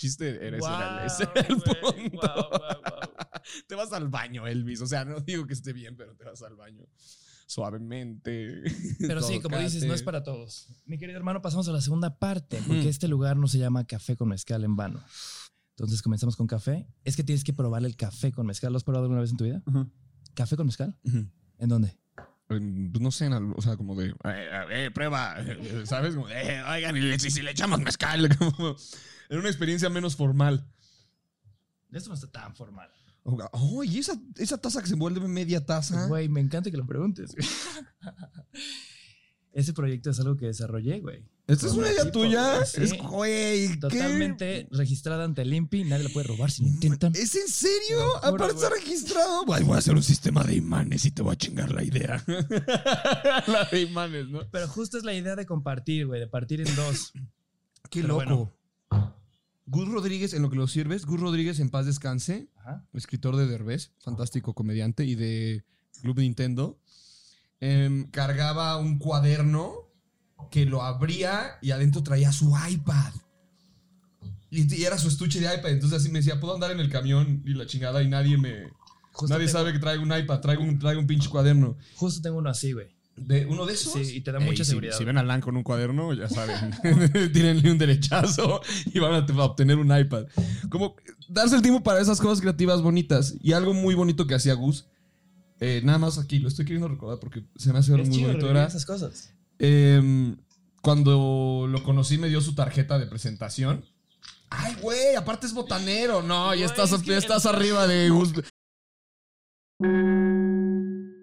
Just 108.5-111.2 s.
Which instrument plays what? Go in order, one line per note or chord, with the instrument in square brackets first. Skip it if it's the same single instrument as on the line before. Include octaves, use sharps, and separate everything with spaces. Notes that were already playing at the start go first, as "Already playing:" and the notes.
[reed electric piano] G3 F#4 G#6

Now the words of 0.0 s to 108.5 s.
chiste. Era ese era el- ese era el güey, punto. Te vas al baño, Elvis. O sea, no digo que esté bien, pero te vas al baño suavemente. Pero sí, como dices, no es para todos. Mi querido hermano, pasamos a la segunda parte, porque este lugar no se llama café con mezcal en vano. Entonces comenzamos con café. Es que tienes que probar el café con mezcal. ¿Lo has probado alguna vez en tu vida? ¿Café con mezcal? Ujú. ¿En dónde? Pues, no sé, o sea, como de, eh, eh, prueba, ¿sabes? Como, eh, oigan, y si, si le echamos mezcal, como, era una experiencia menos formal. Esto no está tan formal. Oh, y esa, esa taza que se vuelve media taza. Güey, me encanta que lo preguntes. Ese proyecto es algo que desarrollé, güey. ¿Esta es una un idea tuya? sí. Es, güey, ¿qué? Totalmente registrada ante el INPI, nadie la puede robar si lo intentan. ¿Es en serio? Te lo juro, Aparte está registrado. Voy voy a hacer un sistema de imanes y te voy a chingar la idea. la de imanes, ¿no? Pero justo es la idea de compartir, güey, de partir en dos. Qué Pero loco. Gus Rodríguez, en lo que lo sirves, Gus Rodríguez en paz descanse, Ajá. escritor de Derbez, fantástico comediante y de Club Nintendo, em, cargaba un cuaderno que lo abría y adentro traía su iPad. Y, y era su estuche de iPad. Entonces así me decía, puedo andar en el camión y la chingada y nadie me... Justo nadie tengo- sabe que traigo un iPad, traigo un, traigo un pinche cuaderno. Justo tengo uno así, güey. ¿De uno de esos? Sí, y te da mucha si- seguridad. Si, ven a Lan con un cuaderno, ya saben. Tírenle un derechazo y van a obtener un iPad. Como darse el tiempo para esas cosas creativas bonitas. Y algo muy bonito que hacía Gus. Eh, nada más aquí, lo estoy queriendo recordar porque se me hace Es muy chido bonito. Era, esas cosas. eh, cuando lo conocí me dio su tarjeta de presentación. Ay, güey, aparte es botanero. No, ya estás, es que ya estás el- arriba de Gus.